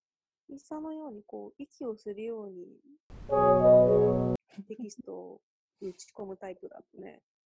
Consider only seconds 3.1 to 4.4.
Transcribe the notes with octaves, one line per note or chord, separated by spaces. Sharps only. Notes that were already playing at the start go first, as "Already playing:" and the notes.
B2 F#3 G#4 C#5
B4 D#5
B2 F#3 G#4 C#5